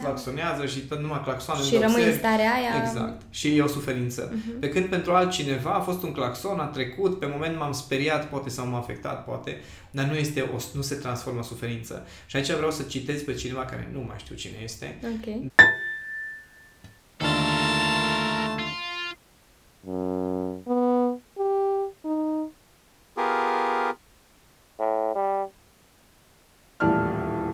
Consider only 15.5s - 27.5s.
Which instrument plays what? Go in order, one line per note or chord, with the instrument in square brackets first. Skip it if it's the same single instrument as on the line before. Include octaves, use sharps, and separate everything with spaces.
[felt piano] A6
[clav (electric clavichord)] D#2 D3 [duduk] A3 [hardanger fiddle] F4 A5 [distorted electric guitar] A4 A#4
[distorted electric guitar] F4
[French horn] F#2
B3
G4
D#4
[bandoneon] B3 F4 G4 G#4 A#4
[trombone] A2
G3
[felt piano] D#1 E2 A2 D5 A5 F6